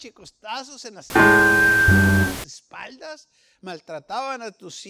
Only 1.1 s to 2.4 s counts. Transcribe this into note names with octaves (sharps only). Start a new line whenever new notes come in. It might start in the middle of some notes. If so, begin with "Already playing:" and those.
A2 G#3 G6
F#2 G3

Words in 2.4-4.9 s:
espaldas? ¿Maltrataban a tu